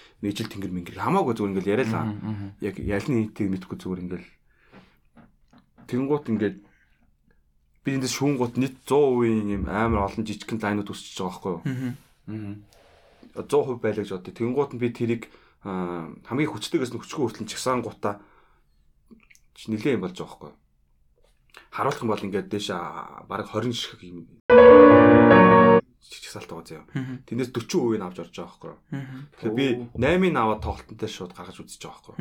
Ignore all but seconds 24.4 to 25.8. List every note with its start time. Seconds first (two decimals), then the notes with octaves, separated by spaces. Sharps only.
24.50 A#3 B4
24.58 C#5
24.66 D4 B4
24.91 A#2
25.11 A#3
25.31 F#3 C#5
25.51 A#3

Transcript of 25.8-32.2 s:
чагсаалт байгаа заяа. Тэрнээс 40% нь авч орж байгаа байхгүй. юу. Тэгэхээр би 8-ыг аваад тоглолтонтой шууд гаргаж үзэж байгаа байхгүй.